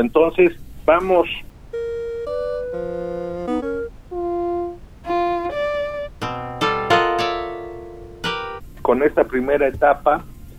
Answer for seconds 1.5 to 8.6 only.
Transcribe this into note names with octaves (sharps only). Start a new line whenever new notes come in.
A#4
B4 D5
F3
B3 D#4
C#4 A#4
F4
F4
D5
B2 C4
G3 F4 A4
F4 A4 A#4 D#5 F#5
C#5 D5 E5
G4 A#4 B4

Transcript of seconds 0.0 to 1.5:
Entonces, vamos